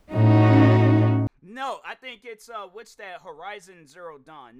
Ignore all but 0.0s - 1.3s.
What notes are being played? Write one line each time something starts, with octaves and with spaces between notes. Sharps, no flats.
A2 C#4 D#4 F#4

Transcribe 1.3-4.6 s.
No, I think it's, uh, what's that? Horizon Zero Dawn.